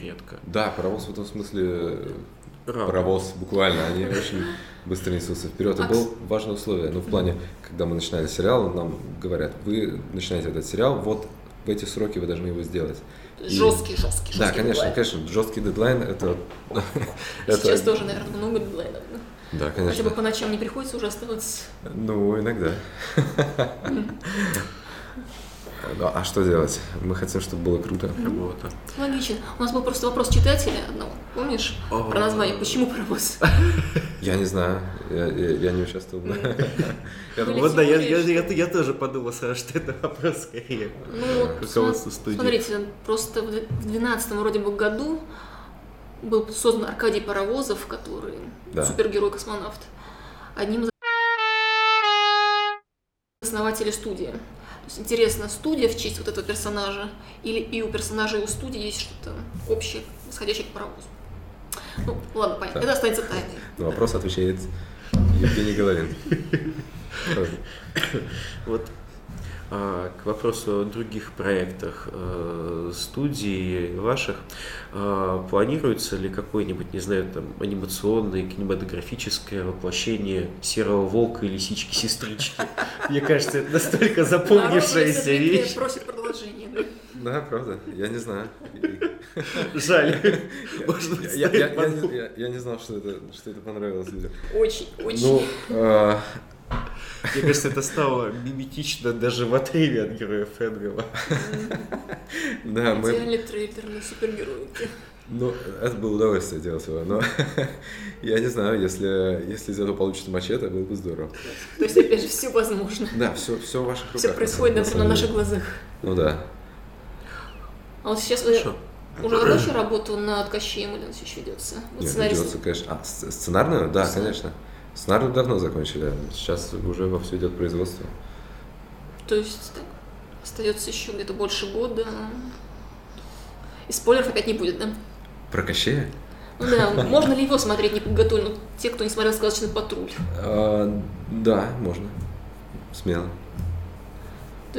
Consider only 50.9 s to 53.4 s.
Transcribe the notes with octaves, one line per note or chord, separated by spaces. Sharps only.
A#4
A4
G#4